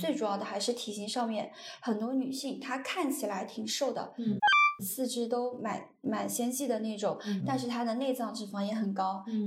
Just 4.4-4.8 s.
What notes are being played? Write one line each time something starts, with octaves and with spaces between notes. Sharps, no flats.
G#5
G6
D6